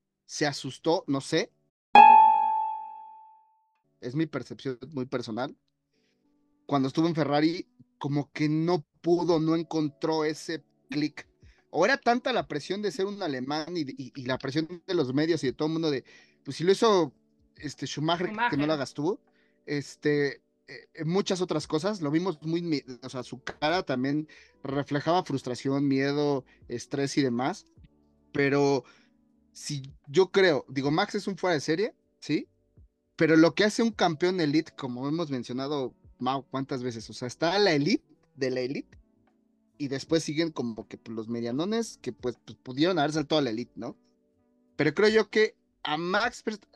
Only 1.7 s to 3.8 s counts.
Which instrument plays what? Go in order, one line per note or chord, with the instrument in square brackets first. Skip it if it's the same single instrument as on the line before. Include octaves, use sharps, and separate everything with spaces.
[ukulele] G#5 A5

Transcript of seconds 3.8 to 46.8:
es mi percepción muy personal, cuando estuvo en Ferrari, como que no pudo, no encontró ese clic. O era tanta la presión de ser un alemán y, y- y la presión de los medios y de todo el mundo de, pues si lo hizo este Schumacher, que Schumacher. no lo hagas tú, este, eh, muchas otras cosas, lo vimos muy, o sea, su cara también reflejaba frustración, miedo, estrés y demás, pero si yo creo, digo, Max es un fuera de serie, ¿sí? Pero lo que hace un campeón elite, como hemos mencionado, Mau, ¿cuántas veces? O sea, está la elite de la elite y después siguen como que los medianones que pues, pues, pudieron haber saltado a la elite, ¿no? Pero creo yo que a Max,